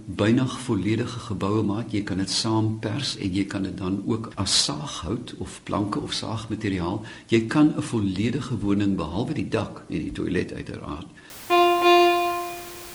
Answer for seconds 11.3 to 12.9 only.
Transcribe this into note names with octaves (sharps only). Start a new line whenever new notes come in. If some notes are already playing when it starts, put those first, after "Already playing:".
F4
F4